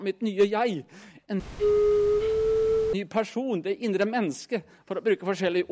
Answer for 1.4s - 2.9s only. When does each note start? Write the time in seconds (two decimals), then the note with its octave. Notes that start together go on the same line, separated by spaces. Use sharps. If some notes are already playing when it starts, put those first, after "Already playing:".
1.59 G#4
2.19 A4